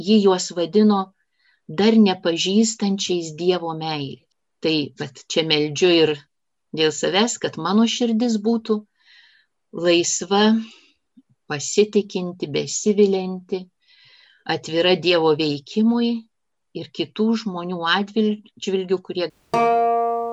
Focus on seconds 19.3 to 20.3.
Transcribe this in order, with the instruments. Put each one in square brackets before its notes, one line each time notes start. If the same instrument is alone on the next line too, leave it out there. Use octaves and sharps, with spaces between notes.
[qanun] A#3